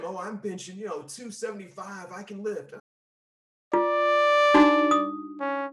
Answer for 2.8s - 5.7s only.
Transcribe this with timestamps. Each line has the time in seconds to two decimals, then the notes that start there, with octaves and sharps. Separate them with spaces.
3.73 F4 D5
4.54 D4 D#4 F#4
4.91 D#6
5.40 C#4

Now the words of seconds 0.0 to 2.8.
Oh, I'm benching, you know, 275. I can lift. I